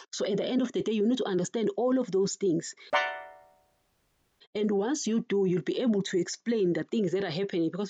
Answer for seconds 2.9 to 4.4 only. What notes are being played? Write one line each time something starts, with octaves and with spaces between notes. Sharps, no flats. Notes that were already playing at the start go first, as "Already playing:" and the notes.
D5 E5 F#5 A#5 C6 D6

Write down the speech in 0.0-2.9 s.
So at the end of the day, you need to understand all of those things.